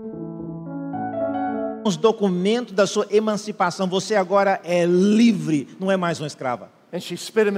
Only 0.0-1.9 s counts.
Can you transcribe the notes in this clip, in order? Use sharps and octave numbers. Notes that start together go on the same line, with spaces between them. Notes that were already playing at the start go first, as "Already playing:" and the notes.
Already playing: A3
E3
E3
C#4
A2 F#5
E5
C#4
F#5
A3
E5